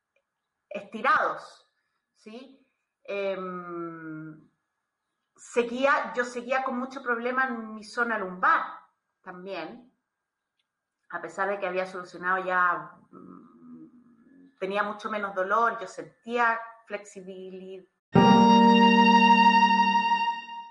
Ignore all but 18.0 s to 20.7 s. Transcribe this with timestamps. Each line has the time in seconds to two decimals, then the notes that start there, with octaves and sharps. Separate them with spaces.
18.15 G3 A#3 A#5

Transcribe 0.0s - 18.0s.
estirados, ¿sí? Em, seguía, yo seguía con mucho problema en mi zona lumbar también, a pesar de que había solucionado ya, mm, tenía mucho menos dolor, yo sentía flexibilidad,